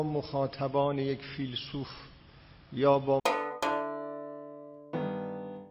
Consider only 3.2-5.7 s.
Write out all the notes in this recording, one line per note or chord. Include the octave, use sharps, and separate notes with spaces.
D3 B3
D3 E4 D5
G2 D#3 B3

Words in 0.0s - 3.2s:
مخاطبان یک فیلسوف یا با